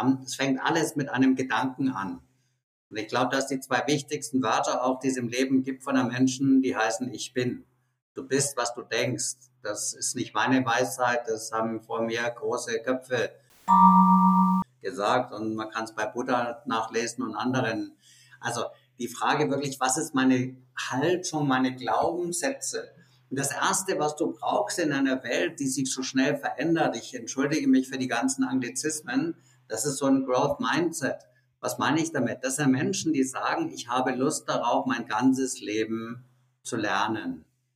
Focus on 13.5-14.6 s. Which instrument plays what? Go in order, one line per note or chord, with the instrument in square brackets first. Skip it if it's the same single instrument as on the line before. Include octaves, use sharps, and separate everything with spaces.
[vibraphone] F#3 A#5 B5 D6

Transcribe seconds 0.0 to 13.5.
Es fängt alles mit einem Gedanken an. Und ich glaube, dass die zwei wichtigsten Wörter auch, die es im Leben gibt von einem Menschen, die heißen Ich bin. Du bist, was du denkst. Das ist nicht meine Weisheit, das haben vor mir große Köpfe